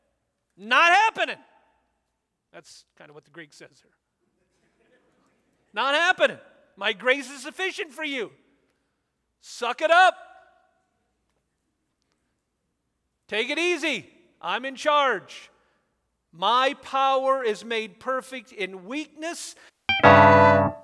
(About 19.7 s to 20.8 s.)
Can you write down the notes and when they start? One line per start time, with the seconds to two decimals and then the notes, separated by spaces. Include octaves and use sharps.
19.89 G5
20.04 G2 C#3 C#4 B4 D5 E5 A5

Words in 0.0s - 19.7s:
Not happening. That's kind of what the Greek says here. Not happening. My grace is sufficient for you. Suck it up. Take it easy. I'm in charge. My power is made perfect in weakness.